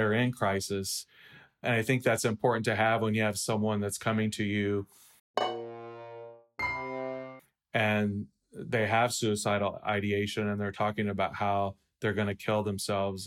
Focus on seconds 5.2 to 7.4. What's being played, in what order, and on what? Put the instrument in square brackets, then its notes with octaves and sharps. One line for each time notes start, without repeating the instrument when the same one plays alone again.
[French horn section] A#2 [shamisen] F#5
[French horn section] C3 [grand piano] B5 C7